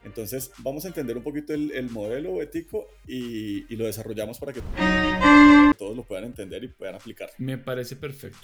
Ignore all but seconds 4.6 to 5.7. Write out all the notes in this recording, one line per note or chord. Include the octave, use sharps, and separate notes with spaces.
F#3 D#4
D4 C5